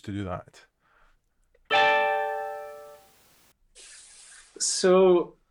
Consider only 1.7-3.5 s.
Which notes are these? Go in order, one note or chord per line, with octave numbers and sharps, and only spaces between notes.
A4 D5 G5 A5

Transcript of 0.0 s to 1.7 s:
to do that?